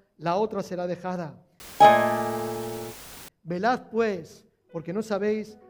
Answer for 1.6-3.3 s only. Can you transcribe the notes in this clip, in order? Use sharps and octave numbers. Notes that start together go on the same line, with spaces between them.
A#2 A3 D#5 G#5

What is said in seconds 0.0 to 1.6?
la otra será dejada.